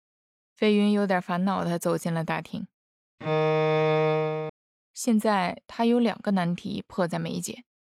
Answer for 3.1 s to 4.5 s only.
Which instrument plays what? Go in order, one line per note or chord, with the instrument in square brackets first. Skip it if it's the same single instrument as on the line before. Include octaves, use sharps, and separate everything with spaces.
[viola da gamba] D#3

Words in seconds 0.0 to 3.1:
飞云有点烦恼的走进了大厅。